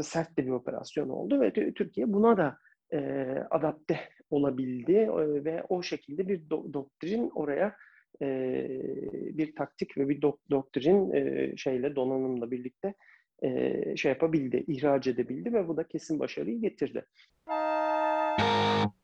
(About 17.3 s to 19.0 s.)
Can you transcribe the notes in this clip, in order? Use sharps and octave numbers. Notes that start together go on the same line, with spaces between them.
D#4 F5 A5
G#2 A#4